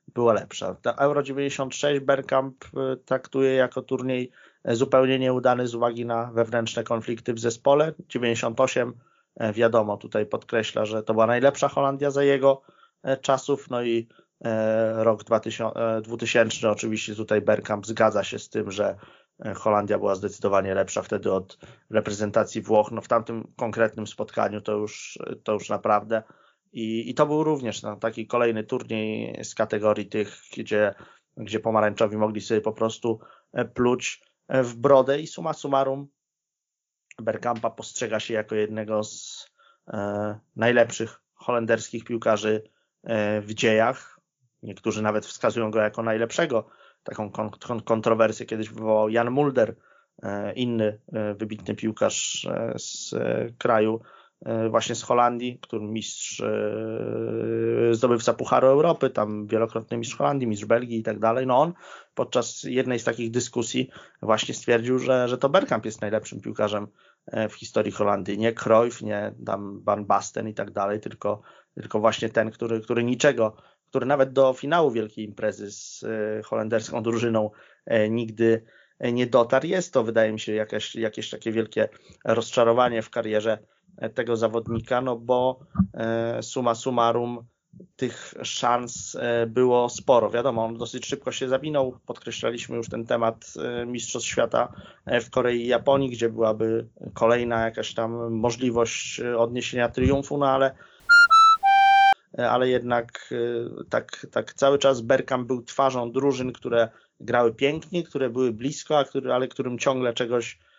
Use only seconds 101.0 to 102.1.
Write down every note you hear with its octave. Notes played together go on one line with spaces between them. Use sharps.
F6
E6
G5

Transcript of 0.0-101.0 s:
była lepsza. Ta Euro 96 Bergkamp traktuje jako turniej zupełnie nieudany z uwagi na wewnętrzne konflikty w zespole. 98 e, wiadomo, tutaj podkreśla, że to była najlepsza Holandia za jego e, czasów, no i e, rok 2000, 2000 oczywiście tutaj Bergkamp zgadza się z tym, że Holandia była zdecydowanie lepsza wtedy od reprezentacji Włoch. No w tamtym konkretnym spotkaniu to już, to już naprawdę. I, i to był również no, taki kolejny turniej z kategorii tych, gdzie, gdzie pomarańczowi mogli sobie po prostu pluć w brodę i suma summarum Bergkampa postrzega się jako jednego z e, najlepszych holenderskich piłkarzy e, w dziejach. Niektórzy nawet wskazują go jako najlepszego. Taką kon kontrowersję kiedyś wywołał Jan Mulder, e, inny e, wybitny piłkarz e, z kraju właśnie z Holandii, który mistrz, zdobywca Pucharu Europy, tam wielokrotny mistrz Holandii, mistrz Belgii i tak dalej. No on podczas jednej z takich dyskusji właśnie stwierdził, że, że to Bergkamp jest najlepszym piłkarzem w historii Holandii. Nie Cruyff, nie tam Van Basten i tak dalej, tylko, tylko właśnie ten, który, który niczego, który nawet do finału wielkiej imprezy z holenderską drużyną nigdy nie dotarł. Jest to, wydaje mi się, jakieś, jakieś takie wielkie rozczarowanie w karierze tego zawodnika, no bo e, suma summarum tych szans e, było sporo. Wiadomo, on dosyć szybko się zawinął. Podkreślaliśmy już ten temat e, Mistrzostw Świata w Korei i Japonii, gdzie byłaby kolejna jakaś tam możliwość odniesienia triumfu, no ale,